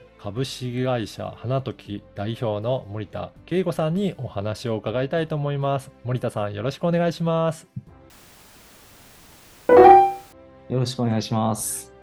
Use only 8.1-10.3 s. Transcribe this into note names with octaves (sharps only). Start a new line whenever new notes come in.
B4
F#4
G5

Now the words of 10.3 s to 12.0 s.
よろしくお願いします。